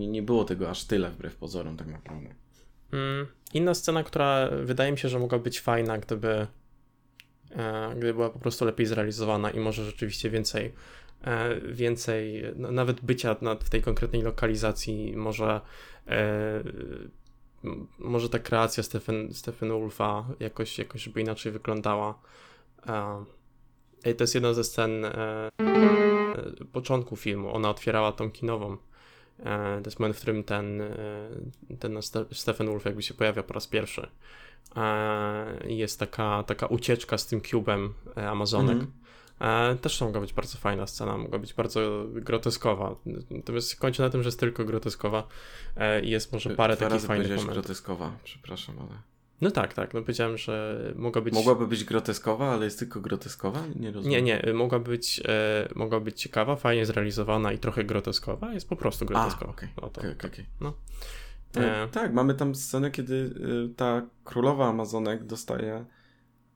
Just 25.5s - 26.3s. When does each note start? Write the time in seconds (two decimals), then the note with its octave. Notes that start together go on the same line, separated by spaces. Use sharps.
25.59 A3
25.67 G4
25.75 A3
25.82 G#3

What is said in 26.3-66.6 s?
początku filmu. Ona otwierała tą kinową. E, to jest moment, w którym ten, e, ten Ste- Stephen Wolf jakby się pojawia po raz pierwszy. E, jest taka, taka ucieczka z tym cubem e, Amazonek. Mhm. E, też to mogła być bardzo fajna scena, mogła być bardzo groteskowa. Natomiast kończy na tym, że jest tylko groteskowa e, i jest może parę Dwa takich fajnych momentów. groteskowa, przepraszam, ale... No tak, tak, no powiedziałem, że mogła być... Mogłaby być groteskowa, ale jest tylko groteskowa? Nie rozumiem. Nie, nie, mogła być, e, mogła być ciekawa, fajnie zrealizowana i trochę groteskowa, jest po prostu groteskowa. okej, No to- okej, okej, okej. no. E, E. Tak, mamy tam scenę, kiedy ta królowa Amazonek dostaje e,